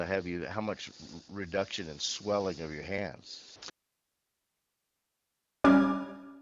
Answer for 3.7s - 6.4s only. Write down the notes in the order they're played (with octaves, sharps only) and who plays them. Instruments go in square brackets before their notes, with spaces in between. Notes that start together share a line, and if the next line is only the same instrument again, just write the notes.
[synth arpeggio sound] G3 C#4 D6 F6 G#6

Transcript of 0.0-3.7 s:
have you how much reduction in swelling of your hands